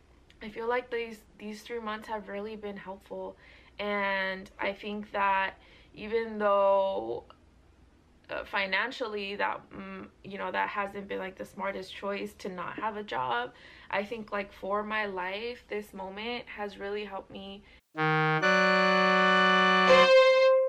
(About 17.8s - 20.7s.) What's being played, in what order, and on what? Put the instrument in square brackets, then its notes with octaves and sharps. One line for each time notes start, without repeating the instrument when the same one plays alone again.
[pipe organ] D#3
F#3 D5 F#6
[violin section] C5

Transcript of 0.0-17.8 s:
I feel like these these three months have really been helpful. And I think that even though uh, financially that um, you know that hasn't been like the smartest choice to not have a job I think like for my life this moment has really helped me